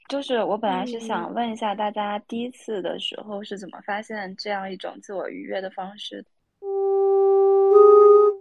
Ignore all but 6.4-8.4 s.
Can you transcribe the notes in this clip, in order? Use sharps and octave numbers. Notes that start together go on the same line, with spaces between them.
G4
G#4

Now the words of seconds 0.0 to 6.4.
就是我本来是想问一下大家，第一次的时候是怎么发现这样一种自我愉悦的方式？